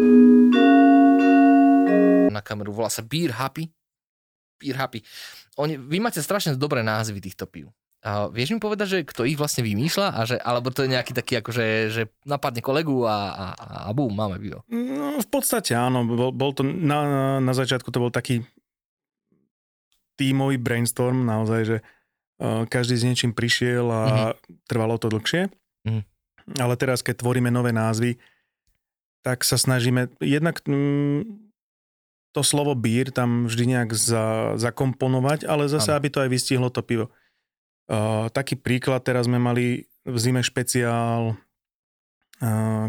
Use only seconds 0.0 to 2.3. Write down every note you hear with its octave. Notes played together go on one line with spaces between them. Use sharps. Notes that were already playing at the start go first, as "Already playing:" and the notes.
Already playing: B3 D#4 G#4
C#4 F#4 A#4 F5
C#4 F#4 A#4 F5
F#3 C#4 G#4 D#5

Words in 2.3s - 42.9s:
na kameru. Volá sa Beer Happy. Beer Happy. Oni, vy máte strašne dobré názvy týchto piv. A vieš mi povedať, že kto ich vlastne vymýšľa? A že, alebo to je nejaký taký, akože, že napadne kolegu a, a, a bum, máme pivo. No, v podstate áno. Bol, bol to, na, na začiatku to bol taký tímový brainstorm, naozaj, že uh, každý s niečím prišiel a mm-hmm. trvalo to dlhšie. Mm. Ale teraz, keď tvoríme nové názvy, tak sa snažíme jednak mm, to slovo beer tam vždy nejak za, zakomponovať, ale zase, ano. aby to aj vystihlo to pivo. Uh, taký príklad, teraz sme mali v zime špeciál, uh,